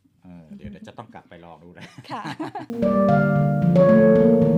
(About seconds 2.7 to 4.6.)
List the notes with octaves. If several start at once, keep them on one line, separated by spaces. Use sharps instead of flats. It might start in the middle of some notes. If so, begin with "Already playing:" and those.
Already playing: A#3
G3 D5
D3 F5
D3
F3
C#5
A3
A#3
E3